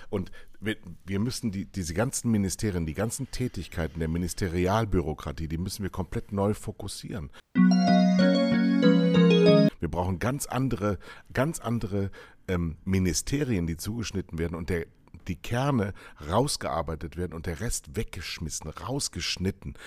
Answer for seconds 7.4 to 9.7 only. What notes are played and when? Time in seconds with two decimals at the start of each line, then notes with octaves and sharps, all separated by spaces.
7.55 F#3 B3
7.71 F5
7.87 F#3 B3 D#5
8.18 F#3 A#3 C#4 C#5
8.35 C#5
8.52 F#3 A#3 C#4
8.82 F3 G#3 C#4 B4
9.14 F3 G#3 C#4 A#4
9.30 G#4
9.46 D#3 G#3 C#4 D#5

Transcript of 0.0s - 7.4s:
Und wir, wir müssen die, diese ganzen Ministerien, die ganzen Tätigkeiten der Ministerialbürokratie, die müssen wir komplett neu fokussieren.